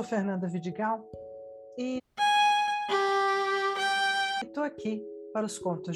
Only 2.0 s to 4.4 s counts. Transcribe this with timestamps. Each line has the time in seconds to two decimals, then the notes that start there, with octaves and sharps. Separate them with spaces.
2.18 G#5
2.89 G4
3.77 G5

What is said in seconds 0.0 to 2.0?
Fernanda Vidigal e